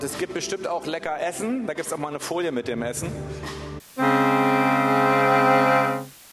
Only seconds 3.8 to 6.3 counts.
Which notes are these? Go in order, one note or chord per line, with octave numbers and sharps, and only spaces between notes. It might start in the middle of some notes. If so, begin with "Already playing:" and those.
C#3 G#3 C4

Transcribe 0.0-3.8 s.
es gibt bestimmt auch lecker Essen. Da gibt es auch mal eine Folie mit dem Essen.